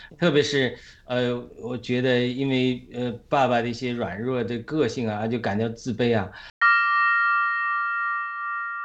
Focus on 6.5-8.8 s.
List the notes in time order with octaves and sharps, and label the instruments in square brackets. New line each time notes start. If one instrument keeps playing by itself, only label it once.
[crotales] D6 F6 A#6